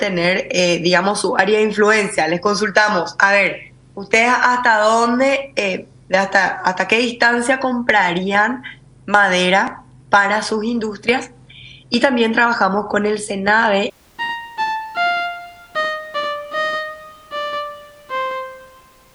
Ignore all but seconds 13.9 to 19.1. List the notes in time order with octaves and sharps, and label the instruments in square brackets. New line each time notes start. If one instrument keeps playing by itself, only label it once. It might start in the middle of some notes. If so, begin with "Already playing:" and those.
[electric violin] A#5
A5
F5
D#5
D5
D#5
D5
C5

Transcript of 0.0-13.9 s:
tener, eh, digamos, su área de influencia. Les consultamos, a ver, ustedes hasta dónde, eh, hasta, hasta qué distancia comprarían madera para sus industrias. Y también trabajamos con el SENAVE